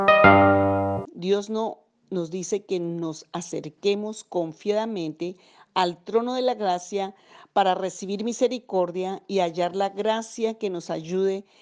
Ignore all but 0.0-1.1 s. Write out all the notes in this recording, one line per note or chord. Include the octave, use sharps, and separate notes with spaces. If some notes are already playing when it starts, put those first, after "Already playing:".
Already playing: G3
D#5
G2 F5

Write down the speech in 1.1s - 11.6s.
Dios no nos dice que nos acerquemos confiadamente al trono de la gracia para recibir misericordia y hallar la gracia que nos ayude